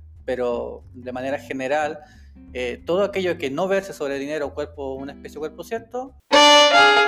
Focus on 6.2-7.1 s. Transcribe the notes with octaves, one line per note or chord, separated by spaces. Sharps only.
D4 D5
G#4 F5